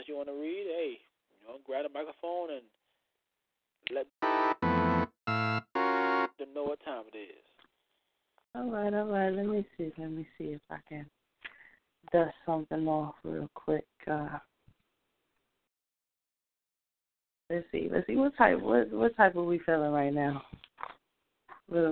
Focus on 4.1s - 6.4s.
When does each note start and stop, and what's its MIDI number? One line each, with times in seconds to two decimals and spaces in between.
4.22 4.52 63
4.22 4.52 64
4.22 4.52 67
4.22 4.52 69
4.22 4.52 71
4.62 5.04 41
4.62 5.04 52
4.62 5.04 57
4.62 5.04 59
5.27 5.58 45
5.27 5.58 77
5.27 5.58 88
5.75 6.25 61
5.75 6.25 65
5.75 6.25 66
5.75 6.25 70